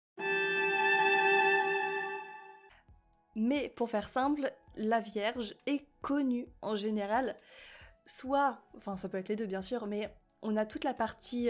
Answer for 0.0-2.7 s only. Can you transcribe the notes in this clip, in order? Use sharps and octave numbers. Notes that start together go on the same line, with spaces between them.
G4 A5